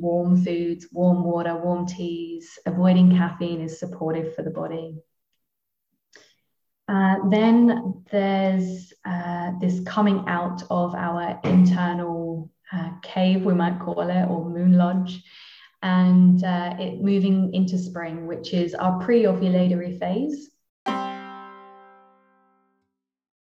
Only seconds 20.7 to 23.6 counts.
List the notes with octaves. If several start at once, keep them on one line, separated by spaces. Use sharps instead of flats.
G3 C4 G4